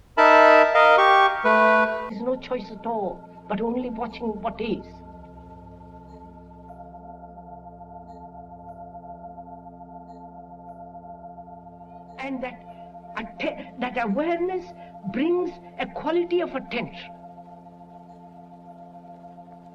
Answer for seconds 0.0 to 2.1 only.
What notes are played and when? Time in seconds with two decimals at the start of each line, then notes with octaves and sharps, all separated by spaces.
0.18 D#4 A#4 E5 A5 B5
0.74 A#4 D#5 F5
0.98 G4 C#6
1.45 A3 B4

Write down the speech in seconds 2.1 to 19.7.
is no choice at all but only watching what is. And that, atte- that awareness brings a quality of attention.